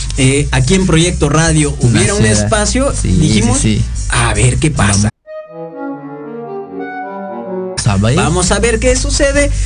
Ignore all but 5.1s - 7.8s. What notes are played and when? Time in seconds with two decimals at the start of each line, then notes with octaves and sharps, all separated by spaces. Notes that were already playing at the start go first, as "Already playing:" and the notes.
5.27 D#5
5.48 E3
5.72 C#4
5.91 D3
6.21 A#3
6.45 G4
6.60 F#2
6.79 F#5
7.00 G3
7.26 A#2
7.43 F#3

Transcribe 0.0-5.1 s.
eh, aquí en Proyecto Radio hubiera un espacio. Sí, dijimos, sí, sí. A ver qué pasa.